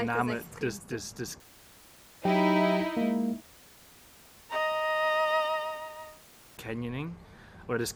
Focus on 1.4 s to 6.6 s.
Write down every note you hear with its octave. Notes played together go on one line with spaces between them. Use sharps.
F#3 D#4 E4 G4 G5
G#3 A#3
D#5 A#5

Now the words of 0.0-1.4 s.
Gleich das Name des, des, des